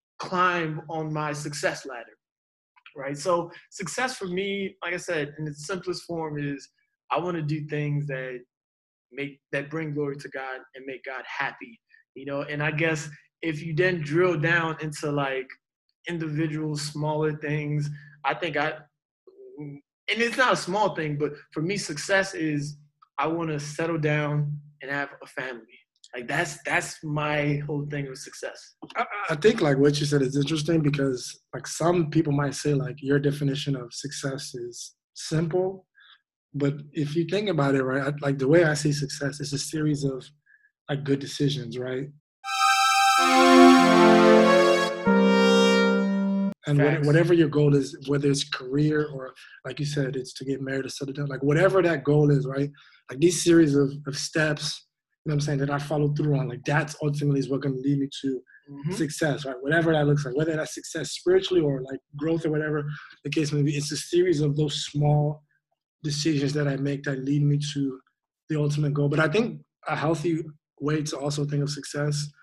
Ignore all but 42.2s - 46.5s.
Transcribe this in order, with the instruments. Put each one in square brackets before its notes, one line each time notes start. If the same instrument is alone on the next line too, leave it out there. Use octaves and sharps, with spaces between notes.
[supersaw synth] G5 D#6 E6
C4 F4 C#6
F3 A3
C#5
[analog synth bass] G3 [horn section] C4 G4 A#4